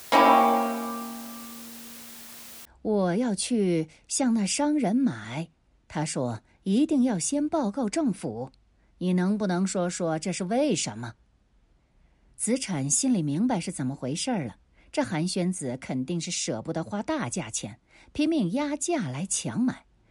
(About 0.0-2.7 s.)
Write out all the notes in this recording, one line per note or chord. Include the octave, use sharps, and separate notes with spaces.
A#3 C#4 E4 G4